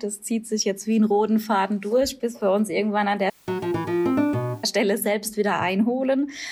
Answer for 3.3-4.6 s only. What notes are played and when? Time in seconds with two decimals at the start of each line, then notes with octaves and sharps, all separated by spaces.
3.48 F#3
3.62 F3
3.74 E3
3.87 F3
4.05 C4
4.17 D4
4.33 B2